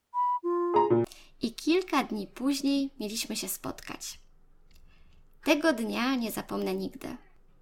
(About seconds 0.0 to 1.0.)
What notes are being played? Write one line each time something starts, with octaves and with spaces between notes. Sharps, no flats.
B5
F4
G#4 A#5
A#2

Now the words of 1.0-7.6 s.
i kilka dni później mieliśmy się spotkać. Tego dnia nie zapomnę nigdy.